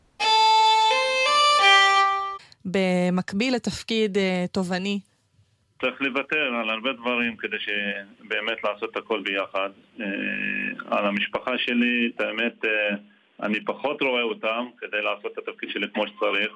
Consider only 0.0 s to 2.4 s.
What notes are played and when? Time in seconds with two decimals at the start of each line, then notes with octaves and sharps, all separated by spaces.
0.20 A4
0.90 C5
1.26 D5
1.61 G4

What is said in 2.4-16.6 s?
במקביל לתפקיד אה, תובעני? צריך לוותר על הרבה דברים כדי שבאמת לעשות הכל ביחד. אה, על המשפחה שלי, את האמת, אה, אני פחות רואה אותם כדי לעשות את התפקיד שלי כמו שצריך.